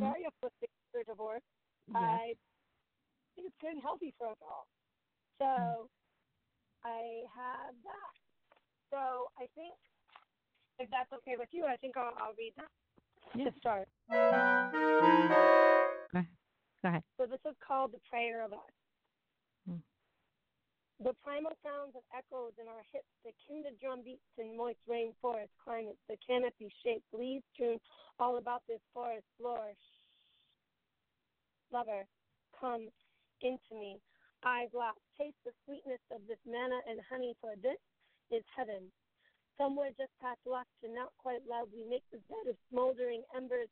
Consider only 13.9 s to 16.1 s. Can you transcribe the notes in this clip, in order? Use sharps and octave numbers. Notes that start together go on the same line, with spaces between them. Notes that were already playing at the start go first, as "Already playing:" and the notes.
A#3 B4 C#5 E5
F#3 B3 B4 G5
D#4 A#4
F3 D#4 E4
E4 F#4 C5 C#5 D#5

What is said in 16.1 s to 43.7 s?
Go ahead. Go ahead. So this is called the prayer of us. Mm. The primal sounds of echoes in our hips, the kindred drum beats in moist rainforest climates, the canopy shaped leaves strewn all about this forest floor. Lover, come into me. Eyes locked, taste the sweetness of this manna and honey, for this is heaven. Somewhere just past lust and not quite loud, we make the bed of smoldering embers